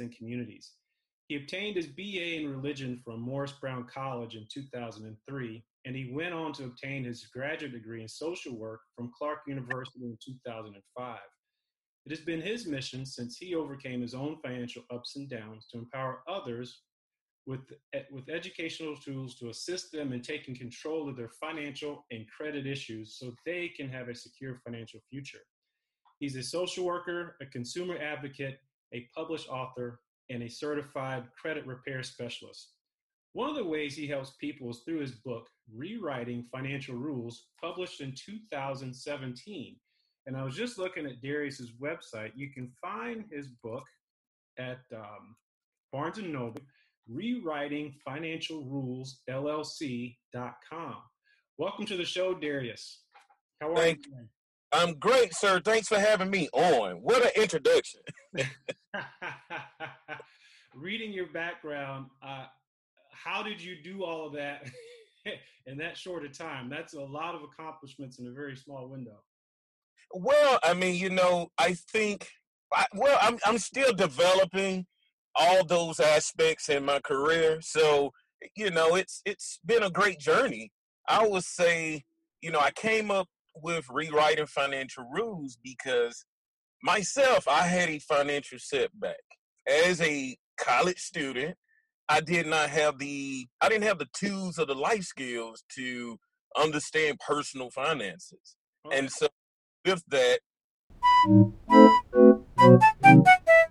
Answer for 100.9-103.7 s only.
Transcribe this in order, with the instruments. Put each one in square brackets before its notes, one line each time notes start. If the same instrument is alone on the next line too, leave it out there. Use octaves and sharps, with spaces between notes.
[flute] B5
[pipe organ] A2 G3 D#4
[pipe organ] A3 C4 D#4 A4 C5 [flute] B5
[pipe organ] A3 C4 F#4 B4
[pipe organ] B2 F#3 B3 F#4 C5 [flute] B5
[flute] A5
[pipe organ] C3 D#3 F#3 C4 D#4 [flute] G5
[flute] F#5
E5